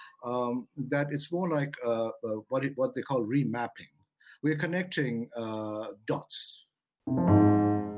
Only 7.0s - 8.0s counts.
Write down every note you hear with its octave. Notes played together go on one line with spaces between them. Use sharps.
C3
F3
G#2